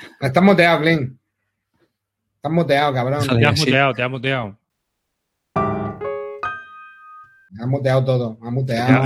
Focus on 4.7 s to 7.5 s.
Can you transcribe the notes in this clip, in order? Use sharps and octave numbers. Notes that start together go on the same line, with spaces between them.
D1 G#2 G4 E5 D6
G#4 C#5
D#6 G6